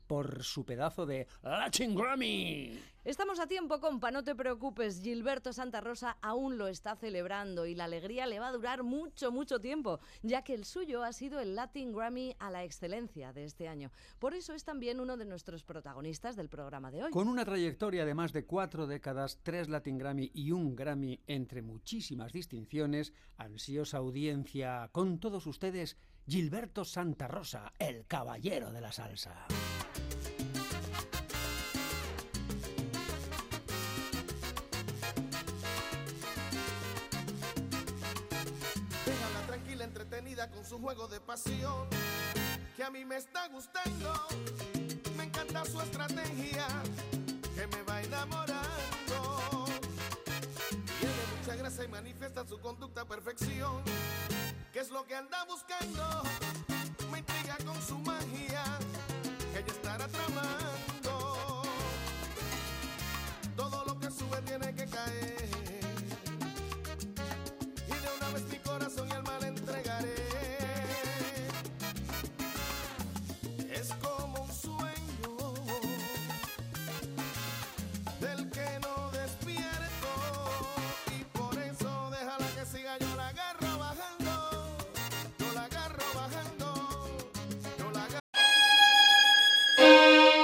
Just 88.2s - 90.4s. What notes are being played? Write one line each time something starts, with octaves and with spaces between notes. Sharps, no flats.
G#5 G#6
D#4 C5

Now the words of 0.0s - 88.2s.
por su pedazo de Latin Grammy. Estamos a tiempo, compa, no te preocupes. Gilberto Santa Rosa aún lo está celebrando y la alegría le va a durar mucho, mucho tiempo, ya que el suyo ha sido el Latin Grammy a la excelencia de este año. Por eso es también uno de nuestros protagonistas del programa de hoy. Con una trayectoria de más de cuatro décadas, tres Latin Grammy y un Grammy entre muchísimas distinciones, ansiosa audiencia con todos ustedes, Gilberto Santa Rosa, el caballero de la salsa. Entretenida con su juego de pasión. Que a mí me está gustando. Me encanta su estrategia. Que me va enamorando. Tiene mucha gracia y manifiesta su conducta a perfección. ¿Qué es lo que anda buscando? Me intriga con su magia. Que ella estará tramando. Todo lo que sube tiene